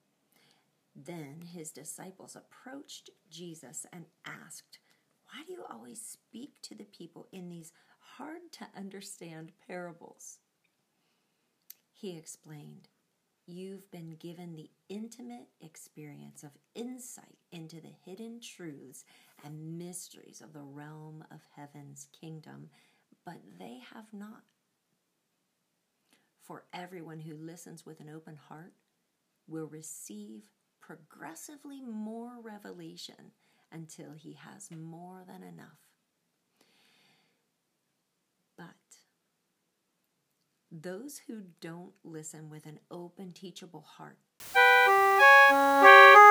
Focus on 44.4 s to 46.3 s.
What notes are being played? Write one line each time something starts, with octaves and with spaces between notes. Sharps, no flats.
B4 G5
G4
C#5 G#5
C#4
G4 C#5 G5
G#4